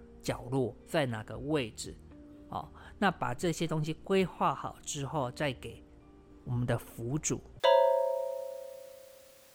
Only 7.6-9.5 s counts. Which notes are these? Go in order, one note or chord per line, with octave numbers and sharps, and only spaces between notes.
C5 C#5 E5 A#5 B5